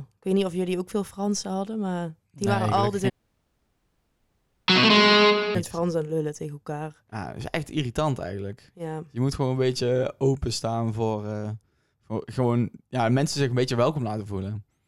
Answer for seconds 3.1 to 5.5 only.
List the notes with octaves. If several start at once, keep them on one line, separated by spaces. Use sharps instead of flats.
F#3
B2
A3
G#3